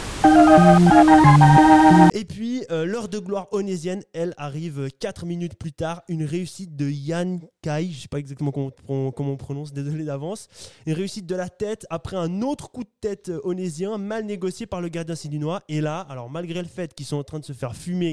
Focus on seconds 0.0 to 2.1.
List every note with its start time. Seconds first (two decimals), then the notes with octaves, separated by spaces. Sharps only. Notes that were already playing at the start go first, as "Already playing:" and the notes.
0.24 D#4 G5
0.35 F5
0.47 D#5 G5
0.58 F3
0.86 G5
0.91 D#4 F5 G#5
1.08 G5 A#5
1.18 A#5
1.24 D3 G#5 C6
1.41 G5 A#5
1.58 D#4
1.91 F3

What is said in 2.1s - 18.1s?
Et puis, euh, l'heure de gloire onésienne, elle arrive 4 minutes plus tard. Une réussite de Yann Kai, je sais pas exactement comment, on- prononce, désolé d'avance. Une réussite de la tête après un autre coup de tête onésien, mal négocié par le gardien sédunois. Et là, alors malgré le fait qu'ils sont en train de se faire fumer et